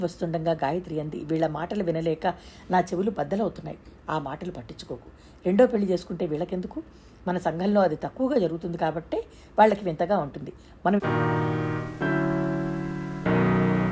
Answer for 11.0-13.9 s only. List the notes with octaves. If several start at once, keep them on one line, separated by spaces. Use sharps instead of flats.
G2 A#2 D#3 D#4 F#4 G4
D3 F#3 C#4 E4 E5 G6
B1 F#2 D#3 F#3 D#5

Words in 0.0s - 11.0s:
వస్తుండగా గాయత్రి అంది వీళ్ళ మాటలు వినలేక నా చెవులు బద్దలవుతున్నాయి. ఆ మాటలు పట్టించుకోకు. రెండో పెళ్ళి చేసుకుంటే వీళ్ళకెందుకు? మన సంఘంలో అది తక్కువగా జరుగుతుంది కాబట్టి వాళ్ళకి వింతగా ఉంటుంది. మనం